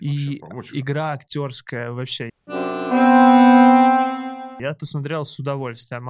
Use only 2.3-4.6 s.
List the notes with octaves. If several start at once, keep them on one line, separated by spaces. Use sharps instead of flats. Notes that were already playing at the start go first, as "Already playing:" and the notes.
F#2 C3 D4
B3 C4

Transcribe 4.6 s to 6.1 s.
Я посмотрел с удовольствием.